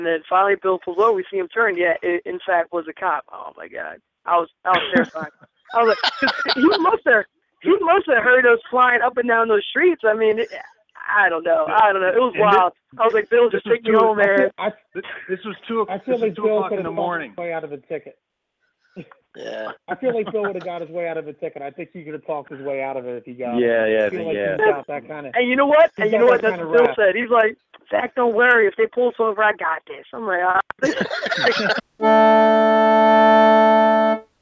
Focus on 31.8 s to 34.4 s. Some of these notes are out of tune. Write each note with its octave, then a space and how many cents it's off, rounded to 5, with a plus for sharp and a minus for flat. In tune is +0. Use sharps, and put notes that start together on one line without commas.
A3 +0 D4 +0 A4 +0